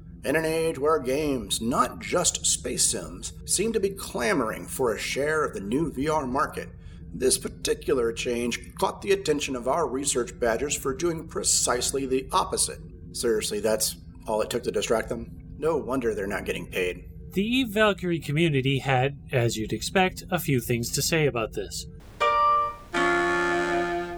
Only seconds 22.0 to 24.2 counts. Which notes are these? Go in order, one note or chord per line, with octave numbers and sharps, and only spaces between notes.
A#4 D5 D6
F3 C#4 D4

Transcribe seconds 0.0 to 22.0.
In an age where games, not just space sims, seem to be clamoring for a share of the new VR market, this particular change caught the attention of our research badgers for doing precisely the opposite. Seriously, that's all it took to distract them? No wonder they're not getting paid. The Eve Valkyrie community had, as you'd expect, a few things to say about this.